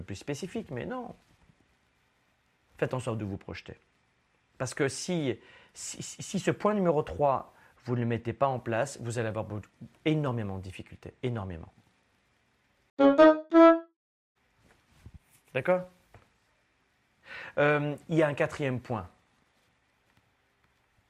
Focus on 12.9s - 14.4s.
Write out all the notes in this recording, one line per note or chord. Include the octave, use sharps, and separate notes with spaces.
C#4
D#4
E4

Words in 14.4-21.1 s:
D'accord? Euh, Il y a un quatrième point.